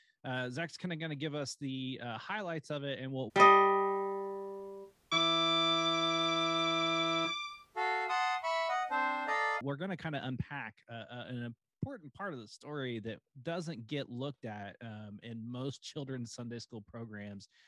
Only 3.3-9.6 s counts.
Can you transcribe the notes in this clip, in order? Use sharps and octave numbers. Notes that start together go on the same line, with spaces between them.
G3 D#5
E3 E4 D6
F#4 A4 F5
F#5 A5 C6 D#6
E5 B5 C#6
D#5 F#5
C4 D4 C5
A4 D5 D#5 F5 A#5